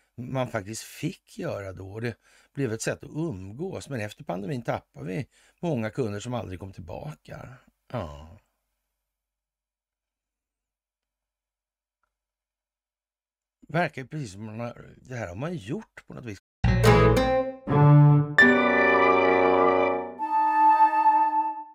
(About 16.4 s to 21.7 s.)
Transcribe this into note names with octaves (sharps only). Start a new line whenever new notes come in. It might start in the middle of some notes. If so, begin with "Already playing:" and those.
A#1 F#3
E3 G#3 A3
C4
D3
F#2 B3 G4 G#4 D5 B5 D6 A6
D#4 A5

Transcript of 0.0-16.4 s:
man faktiskt fick göra då. Det blev ett sätt att umgås, men efter pandemin tappade vi många kunder som aldrig kom tillbaka. Ja. Verkar precis som man har, det här har man gjort på något vis.